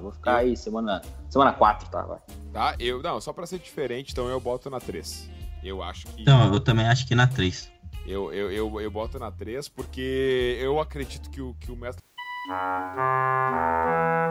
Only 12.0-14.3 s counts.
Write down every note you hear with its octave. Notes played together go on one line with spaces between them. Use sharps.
B5
F#2
C3
E2
E3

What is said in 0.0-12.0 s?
Vou ficar aí semana, semana 4, tá? Vai. Tá, eu. Não, só pra ser diferente, então eu boto na 3. Eu acho que. Não, eu também acho que na 3. Eu, eu, eu, eu boto na 3 porque eu acredito que o, que o Matt